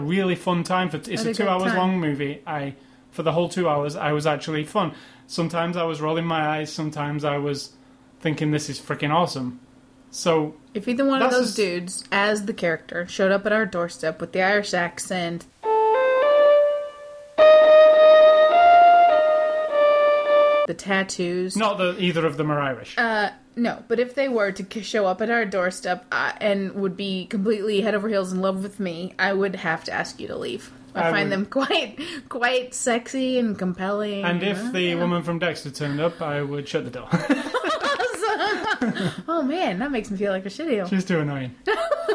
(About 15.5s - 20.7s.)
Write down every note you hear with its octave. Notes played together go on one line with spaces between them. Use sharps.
A4
C5
D5
D#5
D#5
D#5
F5
D#5
D5
D5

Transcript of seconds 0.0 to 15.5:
really fun time. For it's a a two hours time. long movie. I for the whole two hours, I was actually fun. Sometimes I was rolling my eyes. Sometimes I was thinking, "This is freaking awesome." So If either one of those dudes, as the character, showed up at our doorstep with the Irish accent,